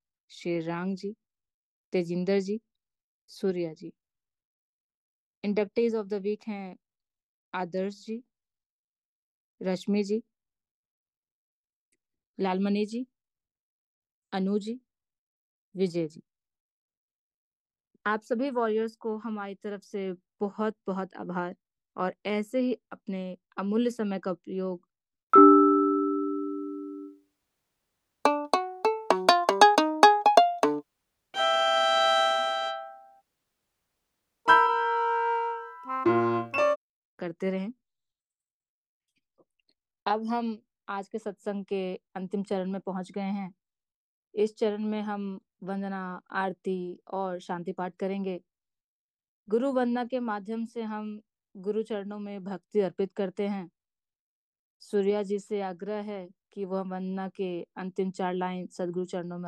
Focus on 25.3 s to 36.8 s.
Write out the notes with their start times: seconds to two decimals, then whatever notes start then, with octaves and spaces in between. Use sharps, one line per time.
25.33 D4 G4 E6
28.25 D4
28.53 F#4
28.85 A4
29.10 F#3
29.29 F4
29.49 G3
29.61 G#4
29.78 D#4
30.03 G#4
30.26 G#5
30.37 F5
30.63 D3
31.35 E5 G5
34.48 A#4 B5 E6 G6
34.68 A#4
35.88 C4
36.06 A#2 F4
36.54 C#4 D5 E7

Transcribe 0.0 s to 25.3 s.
Sherang ji, Tejinder ji, Surya ji. Inductees of the week हैं आदर्श जी, रश्मि जी, लालमणि जी, अनु जी, विजय जी। आप सभी वॉरियर्स को हमारी तरफ़ से बहुत बहुत आभार। और ऐसे ही अपने अमूल्य समय का उपयोग